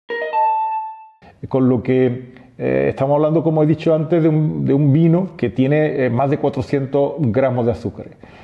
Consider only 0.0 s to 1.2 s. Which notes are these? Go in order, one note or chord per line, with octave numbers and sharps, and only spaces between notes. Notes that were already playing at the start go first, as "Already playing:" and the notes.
A#4
D#5
A5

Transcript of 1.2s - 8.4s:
con lo que eh, estamos hablando, como he dicho antes, de un, vino que tiene eh, más de 400 gramos de azúcar.